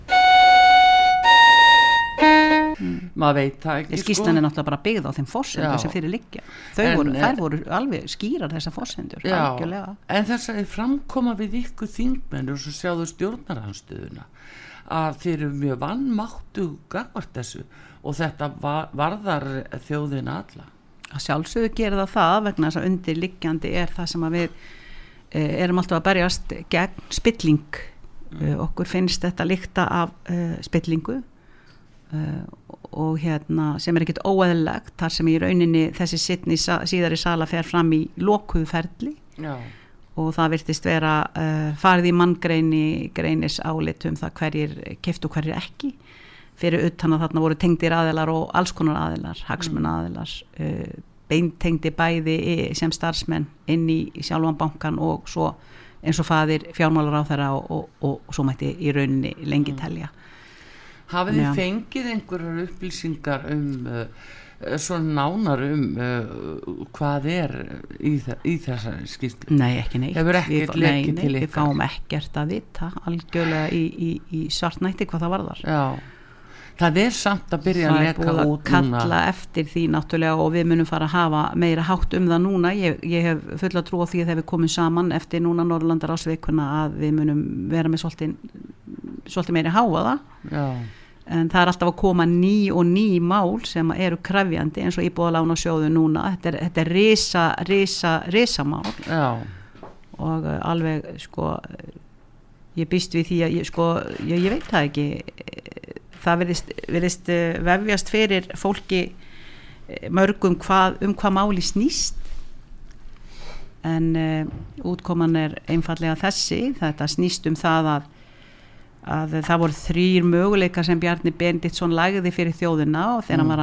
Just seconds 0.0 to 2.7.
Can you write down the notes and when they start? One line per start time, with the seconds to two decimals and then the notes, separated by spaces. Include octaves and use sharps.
0.10 F#5
1.25 A#5
2.19 D#4